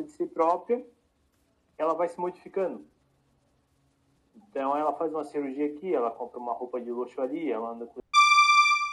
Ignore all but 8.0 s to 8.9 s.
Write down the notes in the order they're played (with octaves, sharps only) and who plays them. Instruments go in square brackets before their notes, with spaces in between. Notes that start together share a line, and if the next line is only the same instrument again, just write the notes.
[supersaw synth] D6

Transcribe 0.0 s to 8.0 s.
de si própria, ela vai se modificando. Então ela faz uma cirurgia aqui, ela compra uma roupa de luxo ali, ela anda com